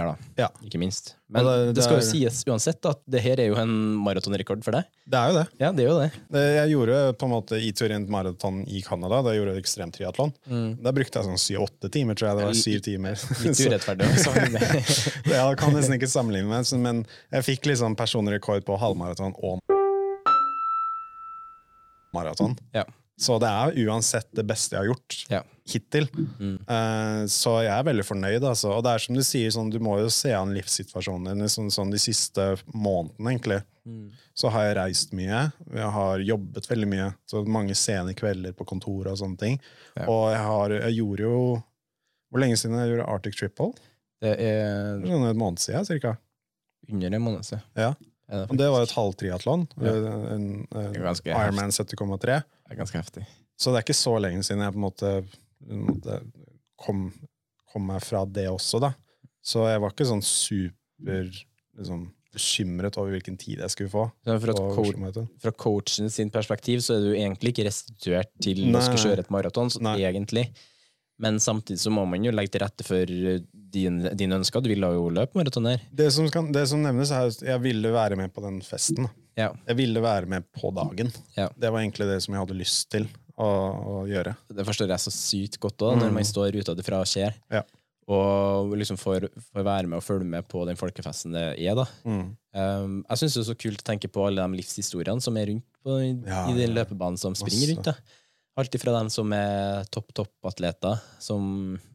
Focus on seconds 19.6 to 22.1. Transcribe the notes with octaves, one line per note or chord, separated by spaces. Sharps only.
G4
E6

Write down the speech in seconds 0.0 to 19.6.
her, da. Ja. Ikke minst. Men det, det- det skal jo sies uansett at det her er jo en maratonrekord for deg. Det er jo det. Ja, det er jo det. Det- Jeg gjorde på en måte i teorien maraton i Canada. Da jeg gjorde jeg Mm. Da brukte jeg sånn syv-åtte timer, tror jeg. det var syv timer. Litt urettferdig ja, det kan nesten ikke sammenligne med, men jeg fikk liksom personrekord på halvmaraton og